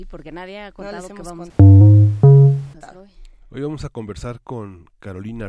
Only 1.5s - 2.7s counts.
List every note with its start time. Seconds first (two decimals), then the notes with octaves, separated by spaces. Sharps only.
1.59 G2
1.81 G#2
2.23 C#3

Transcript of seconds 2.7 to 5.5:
a hacer hoy. Hoy vamos a conversar con Carolina